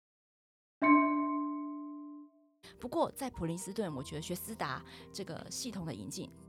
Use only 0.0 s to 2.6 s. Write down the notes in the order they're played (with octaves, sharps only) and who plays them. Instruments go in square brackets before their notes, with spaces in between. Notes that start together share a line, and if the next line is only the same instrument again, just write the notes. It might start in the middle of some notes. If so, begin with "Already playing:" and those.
[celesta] D4 E5 C6 C#7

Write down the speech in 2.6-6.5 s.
不过在普林斯顿，我觉得学思达这个系统的引进。